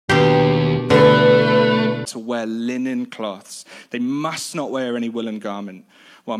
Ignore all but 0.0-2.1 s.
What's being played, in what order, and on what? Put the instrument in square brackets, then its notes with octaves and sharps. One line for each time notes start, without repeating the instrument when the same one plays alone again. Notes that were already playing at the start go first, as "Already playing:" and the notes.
[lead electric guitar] D#2 [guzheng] B2 D4 C6 [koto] G4
[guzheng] B2 E3 [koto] D3 [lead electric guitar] A3 [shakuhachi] B4